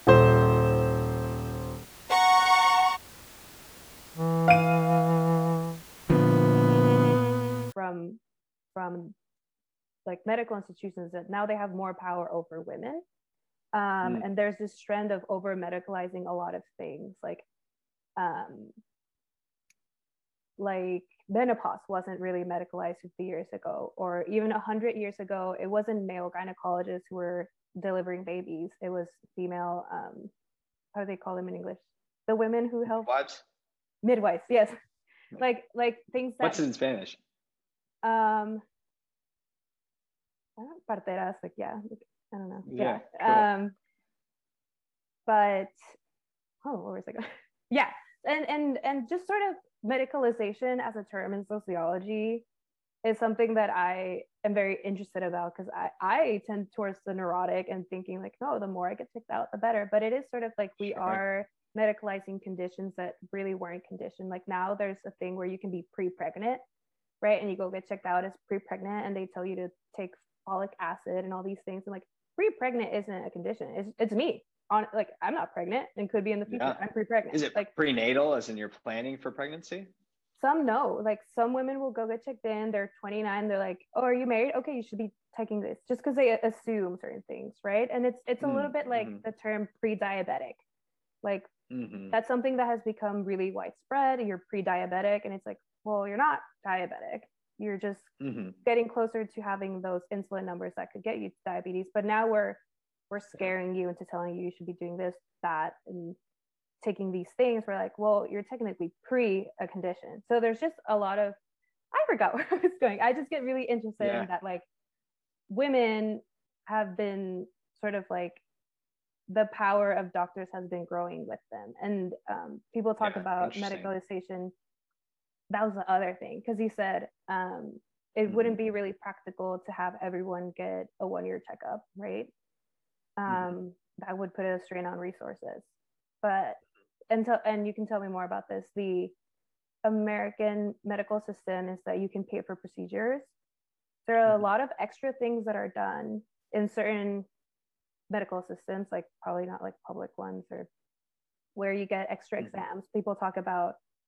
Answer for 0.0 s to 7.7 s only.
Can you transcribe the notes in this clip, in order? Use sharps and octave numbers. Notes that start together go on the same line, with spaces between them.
D#1 C5
F#5 A#5 C#6
E3
F5 D#7
A#2 D3 F3 B3